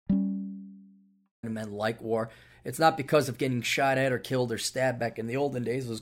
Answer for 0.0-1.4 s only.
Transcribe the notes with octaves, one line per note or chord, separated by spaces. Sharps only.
G3 C#4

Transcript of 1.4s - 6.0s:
do men like war? It's not because of getting shot at or killed or stabbed back in the olden days. It was